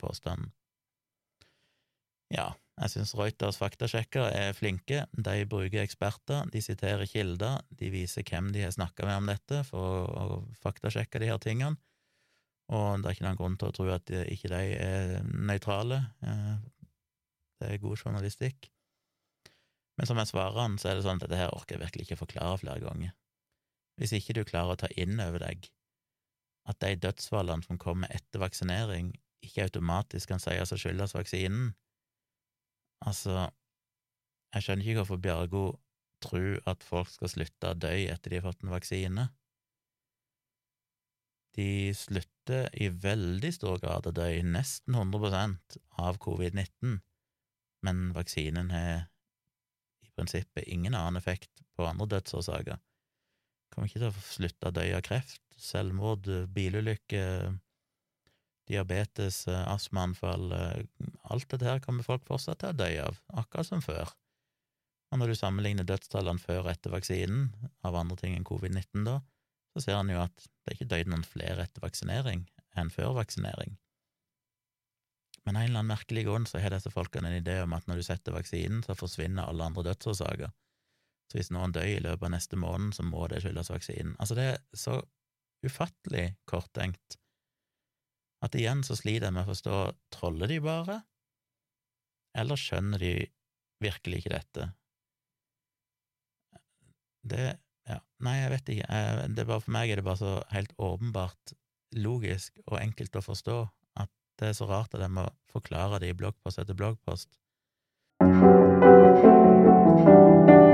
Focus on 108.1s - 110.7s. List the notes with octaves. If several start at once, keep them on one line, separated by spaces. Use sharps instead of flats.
F#2
F#3 C4 G4 B4
F#2
F#3 C4 G4 B4
F#3
A3 C4 F#4
F#3
A3 C4 F#4
E3
G3 D4 F#4
E3
G3 D4 F#4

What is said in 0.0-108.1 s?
påstanden. Ja, jeg synes Reuters faktasjekkere er flinke, de bruker eksperter, de siterer kilder, de viser hvem de har snakka med om dette for å faktasjekke de her tingene, og det er ikke noen grunn til å tro at ikke de er nøytrale, eh, det er god journalistikk. Men som jeg svarer han, så er det sånn at dette her orker jeg virkelig ikke forklare flere ganger hvis ikke du klarer å ta inn over deg at de dødsfallene som kommer etter vaksinering, ikke automatisk kan sies å skyldes vaksinen. Altså, jeg skjønner ikke hvorfor Bjørgo tror at folk skal slutte å dø etter de har fått en vaksine. De slutter i veldig stor grad å dø, nesten 100% av covid-19, men vaksinen har i prinsippet ingen annen effekt på andre dødsårsaker. Kommer ikke til å slutte å dø av kreft, selvmord, bilulykke, diabetes, astmaanfall Alt dette her kommer folk fortsatt til å dø av, akkurat som før. Og når du sammenligner dødstallene før og etter vaksinen, av andre ting enn covid-19, da, så ser en jo at det er ikke dødd noen flere etter vaksinering enn før vaksinering. Men av en eller annen merkelig grunn så har disse folkene en idé om at når du setter vaksinen, så forsvinner alle andre dødsårsaker. Så hvis noen dør i løpet av neste måned, så må det skyldes vaksinen. Altså, det er så ufattelig korttenkt at igjen så sliter jeg med å forstå troller de bare, eller skjønner de virkelig ikke dette? Det ja, nei, jeg vet ikke, jeg, bare for meg er det bare så helt åpenbart logisk og enkelt å forstå at det er så rart at jeg må forklare det i bloggpost etter bloggpost.